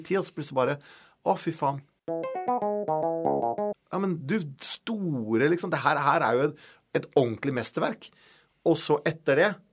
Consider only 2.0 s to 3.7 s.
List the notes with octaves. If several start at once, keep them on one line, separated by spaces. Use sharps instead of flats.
E3
C5
F#4
B3
G#3
D#3
E3
C#2
A#2
G#3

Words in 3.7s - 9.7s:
Ja, men du store, liksom. Det her, her er jo et, et ordentlig mesterverk. Og så etter det